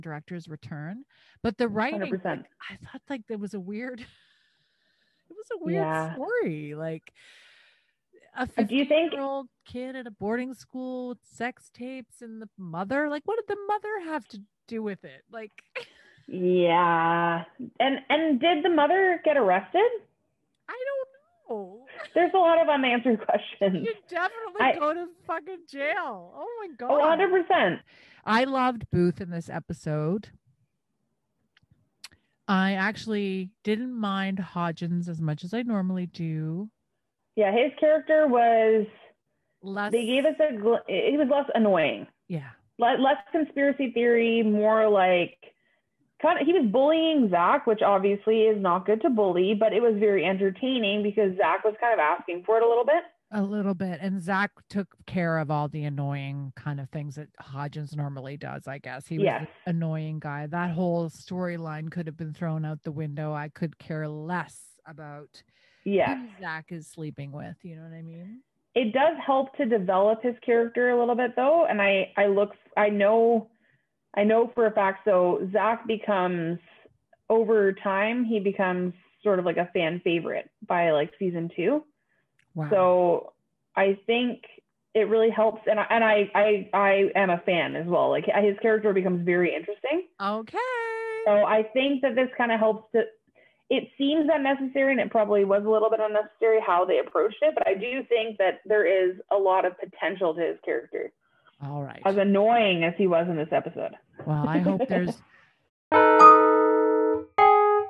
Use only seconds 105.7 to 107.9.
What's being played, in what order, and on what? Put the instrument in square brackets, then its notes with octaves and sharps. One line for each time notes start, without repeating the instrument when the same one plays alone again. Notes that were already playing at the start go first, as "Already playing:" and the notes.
[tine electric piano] D#4 A4 B4
[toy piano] A5 D#6
[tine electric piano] G#4 [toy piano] G5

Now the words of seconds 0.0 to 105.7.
directors return. But the writing, like, I thought like there was a weird, It was a weird Yeah. story. Like a Uh, do you think- 15 year old kid at a boarding school with sex tapes and the mother. Like, what did the mother have to do with it? Like, Yeah. And and did the mother get arrested? I don't know. There's a lot of unanswered questions. You definitely I- go to fucking jail. Oh my god. Oh, 100%. I loved Booth in this episode. I actually didn't mind Hodgins as much as I normally do. Yeah, his character was Less they gave us a gl- he was less annoying. yeah. Le- less conspiracy theory, more like kind of he was bullying Zach, which obviously is not good to bully, but it was very entertaining because Zach was kind of asking for it a little bit. A little bit. And Zach took care of all the annoying kind of things that Hodgins normally does, I guess. He was Yes. annoying guy. That whole storyline could have been thrown out the window. I could care less about Yeah. who Zach is sleeping with. You know what I mean? It does help to develop his character a little bit though, and I I look I know I know for a fact so Zach becomes over time he becomes sort of like a fan favorite by like season 2. Wow. So I think it really helps, and I, and I, I I am a fan as well. Like his character becomes very interesting. okay. So I think that this kind of helps to. It seems unnecessary, and it probably was a little bit unnecessary how they approached it. But I do think that there is a lot of potential to his character, All right. as annoying as he was in this episode. Well, I hope there's.